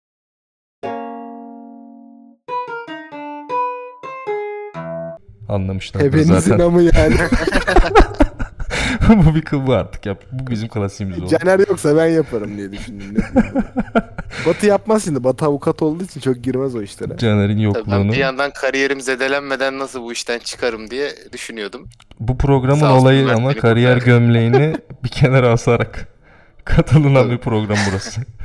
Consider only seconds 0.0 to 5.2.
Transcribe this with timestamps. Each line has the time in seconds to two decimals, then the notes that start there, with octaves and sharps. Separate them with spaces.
0.83 A#3 C#4 C#5
2.48 B4
2.67 A#4
2.87 D#4
3.12 D4
3.49 B4
4.03 C5
4.27 G#4
4.74 E2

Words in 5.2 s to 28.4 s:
Anlamışlar Ebenizin zaten. amı yani. bu bir kıl bu artık yap. Bu bizim klasiğimiz oldu. Caner yoksa ben yaparım diye düşündüm. Batı yapmaz şimdi. Batı avukat olduğu için çok girmez o işlere. Caner'in Tabii ben yokluğunu. bir yandan kariyerim zedelenmeden nasıl bu işten çıkarım diye düşünüyordum. Bu programın Sağ olayı ama kariyer gömleğini bir kenara asarak katılınan bir program burası.